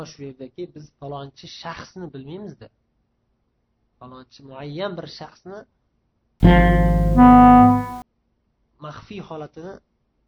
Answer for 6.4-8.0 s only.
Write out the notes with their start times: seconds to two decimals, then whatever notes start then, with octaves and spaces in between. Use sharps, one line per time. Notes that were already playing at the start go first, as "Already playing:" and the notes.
6.43 G#1 F3
7.16 B3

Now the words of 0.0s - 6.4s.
shu yerdaki biz falonchi shaxsni bilmaymizda. Falonchi muayyan bir shaxsni